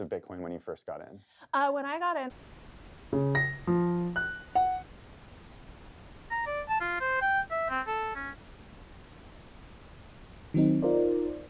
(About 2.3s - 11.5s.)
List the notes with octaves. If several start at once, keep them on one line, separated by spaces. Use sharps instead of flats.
C#3
A#6
F3
F#6
F#5
A#5
D5
A5
F4
C5
G5
E5
C4
A4
C#4
D#3 F#3 C4 D#4
D#4 F4 A#4 C5 D5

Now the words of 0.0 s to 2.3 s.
of Bitcoin when you first got in? Uh, when I got in,